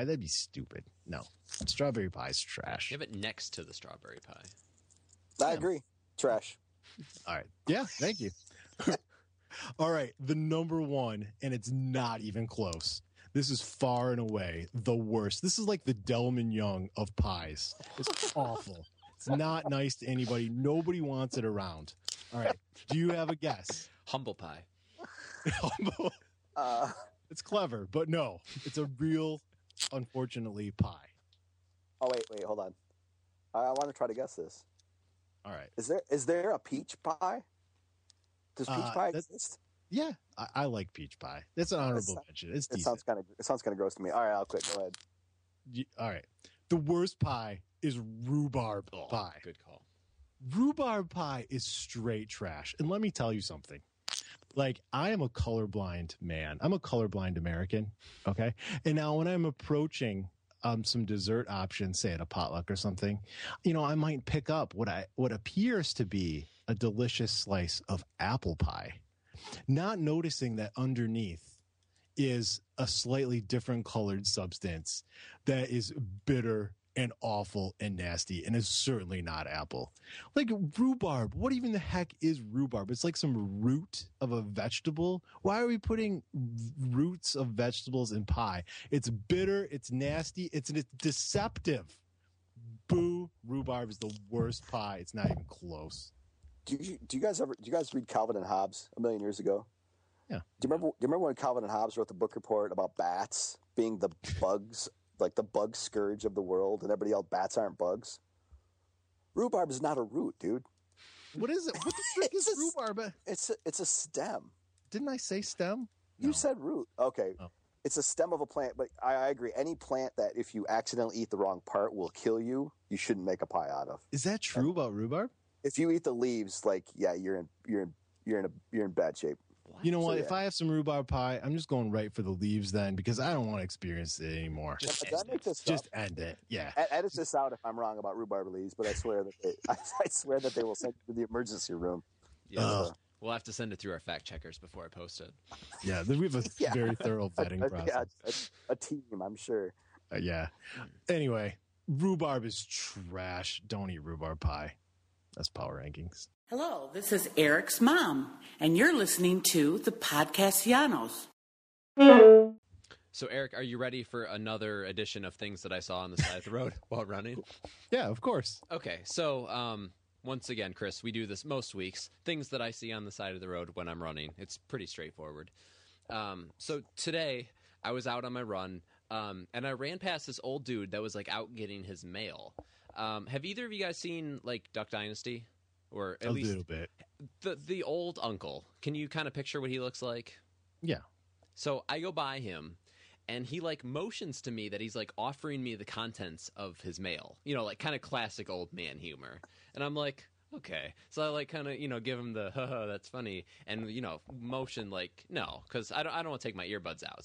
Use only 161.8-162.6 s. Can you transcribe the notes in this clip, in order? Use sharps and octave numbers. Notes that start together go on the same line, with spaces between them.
C#4
B3
A3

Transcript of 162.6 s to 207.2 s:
So, Eric, are you ready for another edition of things that I saw on the side of the road while running? Yeah, of course. Okay, so um, once again, Chris, we do this most weeks. Things that I see on the side of the road when I'm running. It's pretty straightforward. Um, so today, I was out on my run, um, and I ran past this old dude that was like out getting his mail. Um, have either of you guys seen like Duck Dynasty, or at least a least little bit. the the old uncle? Can you kind of picture what he looks like? Yeah. So I go by him and he like motions to me that he's like offering me the contents of his mail. You know, like kind of classic old man humor. And I'm like, okay. So I like kind of, you know, give him the haha, that's funny and you know, motion like no cuz I don't I don't want to take my earbuds out.